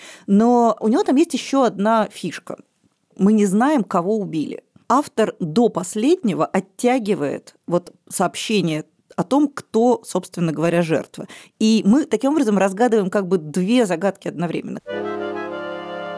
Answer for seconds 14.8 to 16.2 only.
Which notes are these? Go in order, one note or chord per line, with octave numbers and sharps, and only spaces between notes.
G#2 F3 G#3 B4 D5
C5 E5
D5 F5
E5 G#5
D5 F5